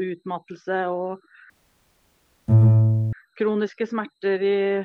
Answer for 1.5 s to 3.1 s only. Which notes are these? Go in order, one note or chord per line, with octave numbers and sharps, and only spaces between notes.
A2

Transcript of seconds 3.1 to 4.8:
kroniske smerter i